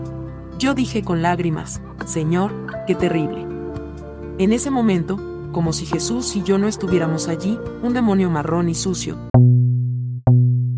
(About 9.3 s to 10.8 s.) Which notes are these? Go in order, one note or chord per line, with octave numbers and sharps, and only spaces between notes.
B2
B2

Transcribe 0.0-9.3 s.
Yo dije con lágrimas, Señor, qué terrible. En ese momento, como si Jesús y yo no estuviéramos allí, un demonio marrón y sucio,